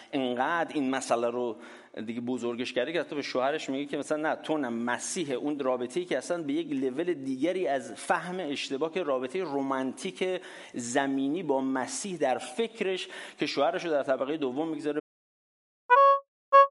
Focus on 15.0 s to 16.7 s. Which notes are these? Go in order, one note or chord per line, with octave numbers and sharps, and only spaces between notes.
B4
C#5
C#5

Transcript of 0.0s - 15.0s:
انقدر این مسئله رو دیگه بزرگش کرده که حتی به شوهرش میگه که مثلا نه تو نه مسیح اون رابطه‌ای که اصلا به یک لول دیگری از فهم اشتباه که رابطه رمانتیک زمینی با مسیح در فکرش که شوهرش رو در طبقه دوم می‌گذاره.